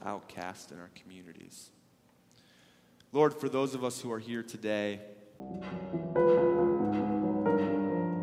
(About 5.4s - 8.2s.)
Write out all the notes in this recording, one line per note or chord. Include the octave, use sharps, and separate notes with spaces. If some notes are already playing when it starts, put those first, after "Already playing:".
Already playing: C2
F#2
F#2
E3
C#2 B4
C#2
C#2
G#2
G#2
F#3
G2 A#4
G2
F3